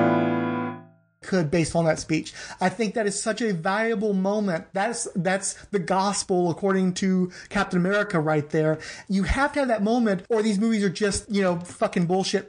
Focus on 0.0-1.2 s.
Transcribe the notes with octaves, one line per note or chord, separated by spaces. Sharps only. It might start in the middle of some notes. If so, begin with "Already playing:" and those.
Already playing: A2 E3 B3 D4 F4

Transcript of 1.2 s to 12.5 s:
could based on that speech. I think that is such a valuable moment. That's that's the gospel according to Captain America right there. You have to have that moment or these movies are just, you know, fucking bullshit